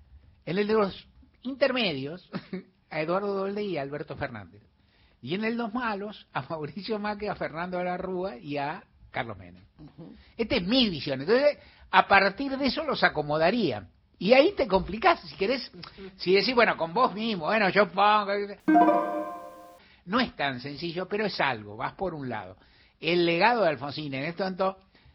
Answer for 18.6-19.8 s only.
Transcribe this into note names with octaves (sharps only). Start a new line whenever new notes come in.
D#4
F5
B4
D5
C5